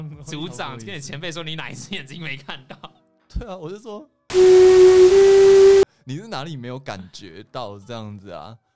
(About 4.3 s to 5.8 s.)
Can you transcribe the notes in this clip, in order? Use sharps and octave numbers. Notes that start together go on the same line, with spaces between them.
F#4
G4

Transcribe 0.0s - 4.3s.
组长、跟你前辈说你哪一只眼睛没看到？对啊，我就说